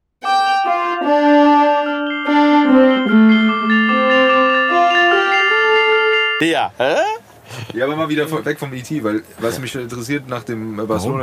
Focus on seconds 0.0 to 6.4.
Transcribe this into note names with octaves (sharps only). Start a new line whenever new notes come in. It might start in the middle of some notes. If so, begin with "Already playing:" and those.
G5 D6
G6 F7
F4 D6
G6 F7
D4 D6
G6 F7
D6
G6 F7
F6
C7 G7
D4 F6
C7 G7
C4 F6
C7 G7
A3 F6
C7 G7
D6
A6 F7
C4 D6
A6 F7
D6
A6 F7
F4 D6
A6 F7
G4 F6
C7 F7
A4 F6
C7 F7
F6
C7 F7